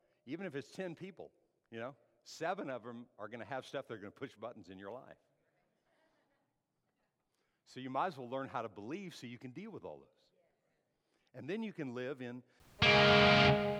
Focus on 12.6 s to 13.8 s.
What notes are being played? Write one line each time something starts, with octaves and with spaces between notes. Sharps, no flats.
C#3 G#3 A#3